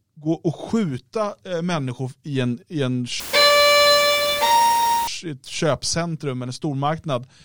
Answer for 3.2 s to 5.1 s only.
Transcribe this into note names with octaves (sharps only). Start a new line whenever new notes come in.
D5
A#5